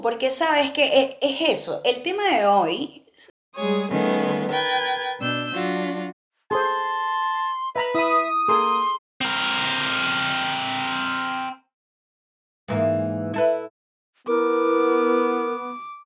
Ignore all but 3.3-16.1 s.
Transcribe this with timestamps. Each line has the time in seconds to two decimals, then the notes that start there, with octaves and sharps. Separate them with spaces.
3.54 G3 G#3 G#4 C#5 D#6
3.90 D#3 G3 A3 B3 C#4 G#4
4.49 A#4 B4 G5 G#6 A6
5.19 B2 D4 E6 G6
5.52 F#3 D4 F4 F#4
6.51 G#4 A4 C5 A5 C6
7.76 B4 E5 A#5 B5
7.95 E4 E5 B5 D#6
8.48 A#3 G#4 A4 C6
9.21 C4 A#4
12.68 G#2 E3 A#3
13.34 E4 A4 B4
14.28 B3 E4 A#4 D6